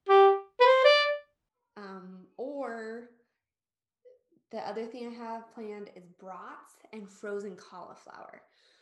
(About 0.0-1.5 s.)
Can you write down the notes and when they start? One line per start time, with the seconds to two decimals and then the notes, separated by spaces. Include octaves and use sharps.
0.09 G4
0.60 B4
0.66 C5
0.84 D5